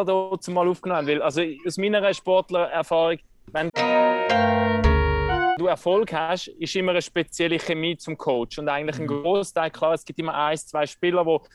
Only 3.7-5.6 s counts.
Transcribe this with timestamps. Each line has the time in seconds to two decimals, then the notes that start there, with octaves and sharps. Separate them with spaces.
3.76 F3 F#3 B3 D#4 A#4 D#5
4.30 G2 A3 C5 F5 G5
4.84 G1 D2 C#3 A#4
5.29 F4 F#5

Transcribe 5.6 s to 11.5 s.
du Erfolg hast, ist immer eine spezielle Chemie zum Coach. Und eigentlich ein mhm. Großteil, klar, es gibt immer ein, zwei Spieler, die